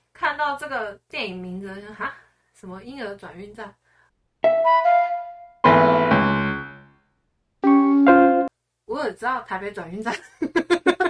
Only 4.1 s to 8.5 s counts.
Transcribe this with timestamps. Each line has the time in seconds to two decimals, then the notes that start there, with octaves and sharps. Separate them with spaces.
4.44 E5
4.65 B5
4.84 F5
5.64 G#1 E3 A3 B3 B4 C6
6.11 C#2
7.64 C#4 G4 C#6
8.07 F4 C5 F5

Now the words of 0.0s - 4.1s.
看到这个电影名字，哈，什么婴儿转运站？